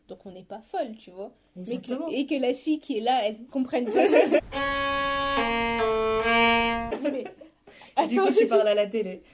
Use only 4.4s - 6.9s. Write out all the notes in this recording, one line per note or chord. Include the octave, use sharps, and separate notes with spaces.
C#4
A#3
A3
A#3